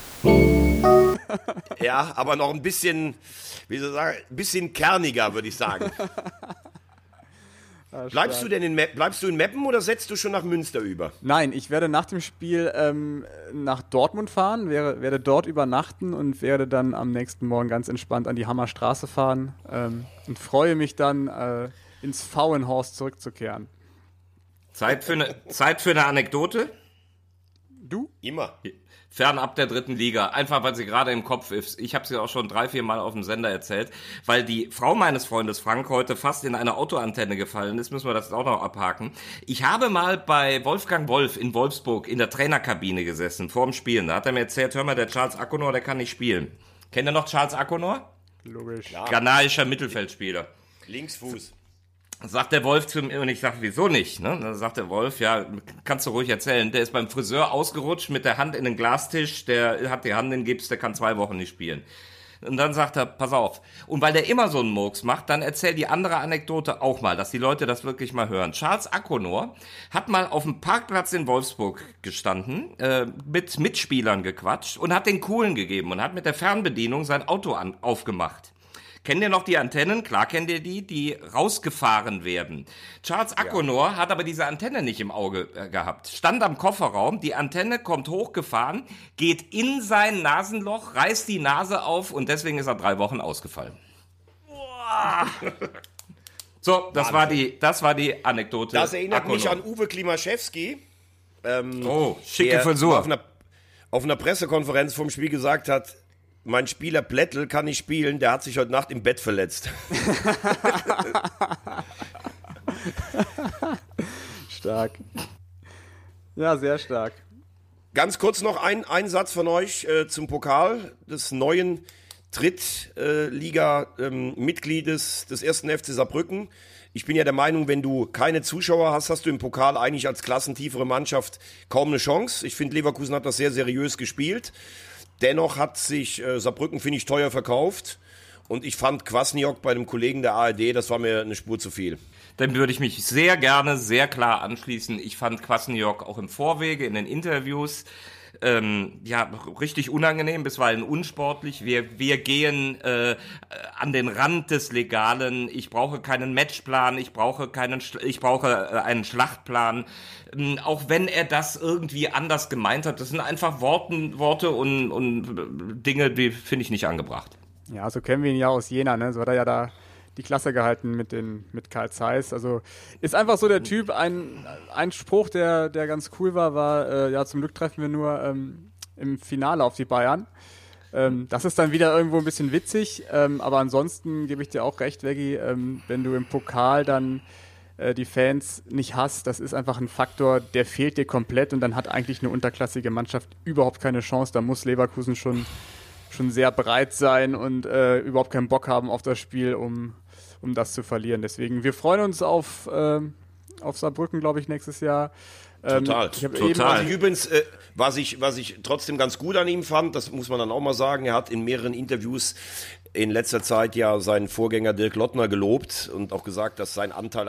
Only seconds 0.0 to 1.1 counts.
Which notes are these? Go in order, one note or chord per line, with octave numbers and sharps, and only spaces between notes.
C#2 F3 G3 A3 D4 C#7
F#4 D#5